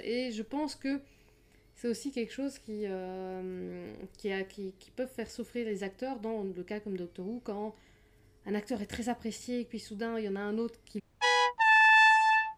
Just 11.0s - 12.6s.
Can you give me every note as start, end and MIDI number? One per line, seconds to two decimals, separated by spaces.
11.22 11.46 71
11.22 11.46 80
11.22 11.46 83
11.60 12.51 81